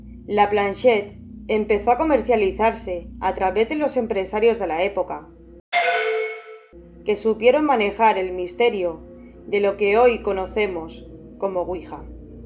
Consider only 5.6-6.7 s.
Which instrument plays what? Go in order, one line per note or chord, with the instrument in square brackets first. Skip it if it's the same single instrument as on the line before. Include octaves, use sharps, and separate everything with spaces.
[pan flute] F5
B4
A4